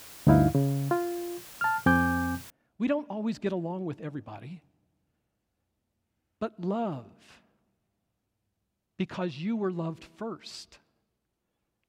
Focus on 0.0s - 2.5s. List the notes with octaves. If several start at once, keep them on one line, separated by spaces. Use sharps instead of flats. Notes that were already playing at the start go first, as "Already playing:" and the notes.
D2 G2 D#4 E4 F5
C#3
F4
A5 F6
F2 C4 G#5 D6 G6